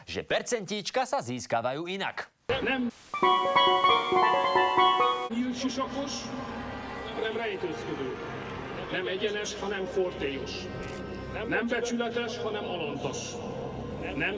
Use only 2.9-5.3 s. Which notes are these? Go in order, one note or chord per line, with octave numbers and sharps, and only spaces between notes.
D6
F#4 B5 C#6
C#5
B5 C#6
F#4
C#6
A#4 C6 D6
F#4 C6
A5 B5
C#5
C6
F#4 A5 B5
F#4 B5 C#6
B4 C#6 D#6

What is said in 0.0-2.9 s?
že percentíčka sa získavajú inak. Nem